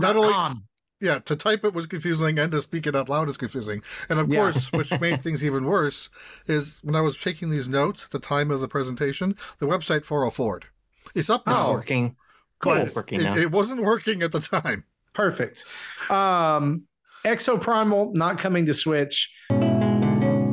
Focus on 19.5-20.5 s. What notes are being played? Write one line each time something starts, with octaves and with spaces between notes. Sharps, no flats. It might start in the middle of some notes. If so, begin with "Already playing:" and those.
Already playing: G#2 B2 C#4
E4
G#3
D3
C#4